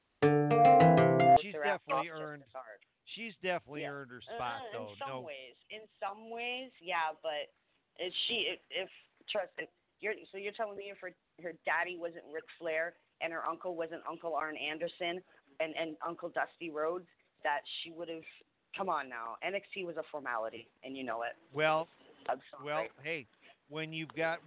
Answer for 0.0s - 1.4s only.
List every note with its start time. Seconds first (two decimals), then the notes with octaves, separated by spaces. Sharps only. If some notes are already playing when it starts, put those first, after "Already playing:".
0.22 D3
0.51 A#3
0.65 C4
0.80 E3
0.97 C3
1.20 F5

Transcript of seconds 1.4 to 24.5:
she's definitely earned. She's definitely Yeah. earned her spot Uh, though. In some no. ways, in some ways, yeah, but if she, if, if trust, if you're, so you're telling me if her her daddy wasn't Ric Flair and her uncle wasn't Uncle Arn Anderson and and Uncle Dusty Rhodes, that she would have. Come on now, NXT was a formality, and you know it. Well, well, hey, when you've got